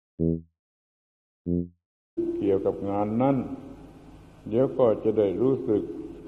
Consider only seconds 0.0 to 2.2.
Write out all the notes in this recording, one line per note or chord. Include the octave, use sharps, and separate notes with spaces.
E2
F2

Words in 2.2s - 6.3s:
เกี่ยวกับงานนั้นเดี๋ยวก็จะได้รู้สึก